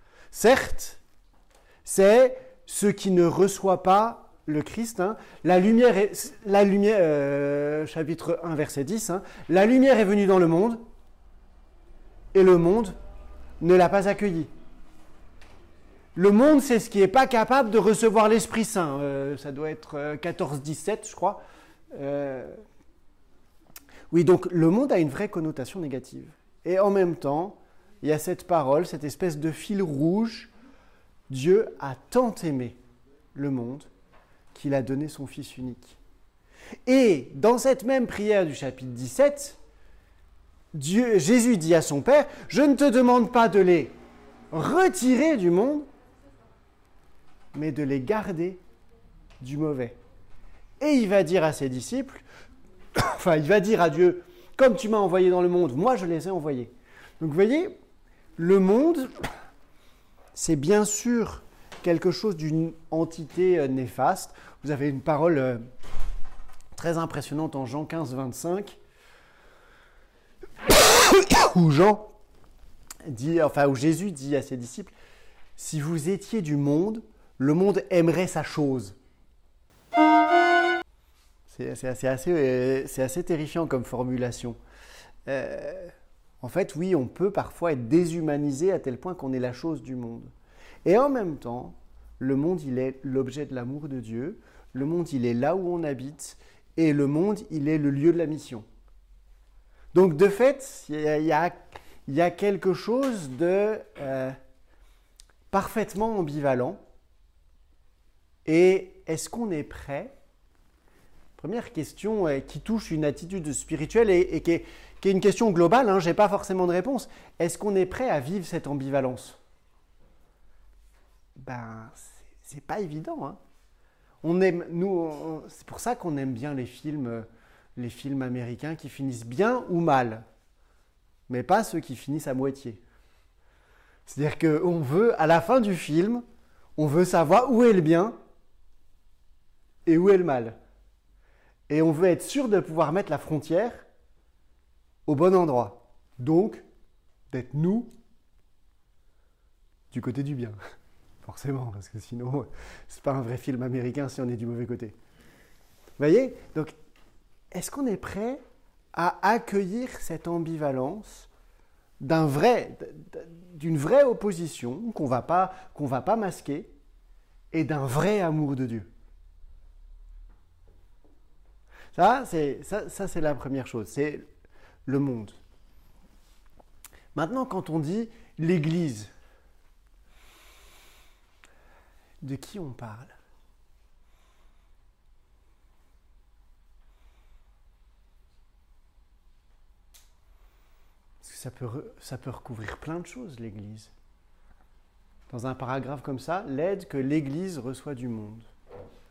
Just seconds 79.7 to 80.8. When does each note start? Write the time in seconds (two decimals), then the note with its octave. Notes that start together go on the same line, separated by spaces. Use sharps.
79.93 D#4 F5
80.29 F4 F#5